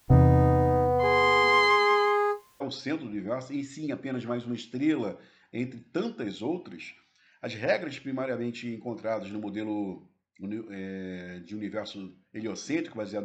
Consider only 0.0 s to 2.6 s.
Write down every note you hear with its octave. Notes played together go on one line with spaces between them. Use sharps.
E2 C3 B3 D#4
G#4 C6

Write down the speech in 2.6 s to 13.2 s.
o centro do universo, e sim apenas mais uma estrela entre tantas outras, as regras primariamente encontradas no modelo é, de universo heliocêntrico baseado